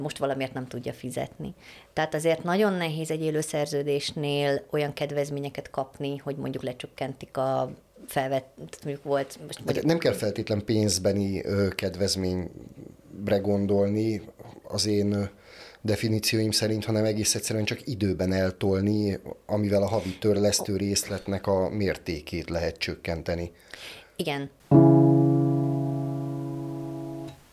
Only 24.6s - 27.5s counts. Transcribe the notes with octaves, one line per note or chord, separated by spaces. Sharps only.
C#3 E3